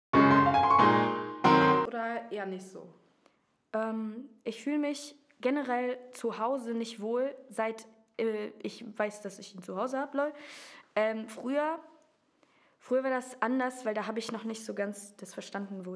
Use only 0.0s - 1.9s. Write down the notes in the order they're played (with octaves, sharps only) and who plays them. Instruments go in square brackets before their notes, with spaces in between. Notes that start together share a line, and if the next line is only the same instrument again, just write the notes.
[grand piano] F#2 C#3 G#3 [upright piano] C#6
[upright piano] C6
F5
G#5
C6
C#6
[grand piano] A#2 G#3 D#4 [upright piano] C6
[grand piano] D#3 F#3 C4 F#4 A#4 [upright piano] C6
[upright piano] C6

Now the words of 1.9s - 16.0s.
oder eher nicht so? Ähm, ich fühle mich generell zu Hause nicht wohl, seit äh, ich weiß, dass ich ein Zuhause habe, Ähm, früher, früher war das anders, weil da habe ich noch nicht so ganz das verstanden, wo